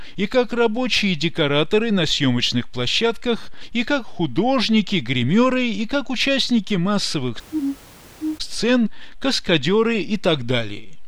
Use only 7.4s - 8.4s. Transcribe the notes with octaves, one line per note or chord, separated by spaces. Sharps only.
D#4
C#4
D#4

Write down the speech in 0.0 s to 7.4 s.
и как рабочие декораторы на съемочных площадках, и как художники, гримеры, и как участники массовых